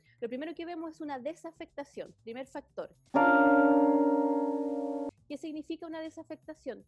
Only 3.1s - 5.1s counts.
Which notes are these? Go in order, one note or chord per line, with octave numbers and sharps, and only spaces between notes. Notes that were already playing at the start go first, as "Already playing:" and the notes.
C#4 D4 A#4 F5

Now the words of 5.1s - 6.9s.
¿Qué significa una desafectación?